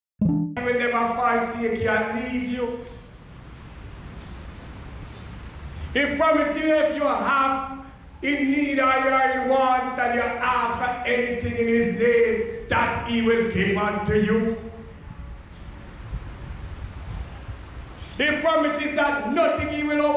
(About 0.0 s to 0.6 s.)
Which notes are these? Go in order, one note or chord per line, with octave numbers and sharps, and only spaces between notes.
E3 G#3 D4